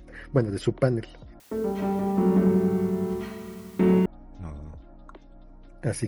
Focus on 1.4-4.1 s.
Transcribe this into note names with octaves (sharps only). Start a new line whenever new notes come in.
A3
G3
G3
G3
F#3 A3
F#3 A3
F#3 A3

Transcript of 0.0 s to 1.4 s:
Bueno, de su panel.